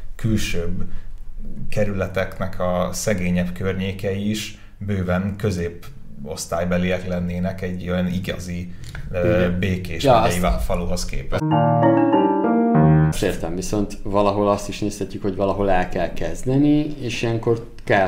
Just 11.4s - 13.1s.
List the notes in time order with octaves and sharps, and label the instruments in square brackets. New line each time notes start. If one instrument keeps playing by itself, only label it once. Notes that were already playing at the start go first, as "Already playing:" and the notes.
Already playing: [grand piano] D#3
[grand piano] A#2 [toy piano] D#4
[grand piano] C#4 [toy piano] E4
[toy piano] D4
[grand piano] G3 [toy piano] D#4
[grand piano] A#3
D#2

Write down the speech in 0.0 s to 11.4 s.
külsőbb kerületeknek a szegényebb környékei is bőven közép osztálybeliek lennének egy olyan igazi Igen. békés ja, azt, faluhoz képest.